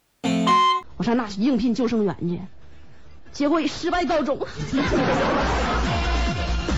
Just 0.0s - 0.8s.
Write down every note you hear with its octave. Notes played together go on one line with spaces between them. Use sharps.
F2 A3
F#4 C6